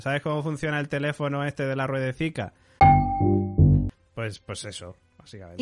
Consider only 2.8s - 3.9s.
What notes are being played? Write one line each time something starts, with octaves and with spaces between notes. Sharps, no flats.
G1 G5
G2 G3 F4
G1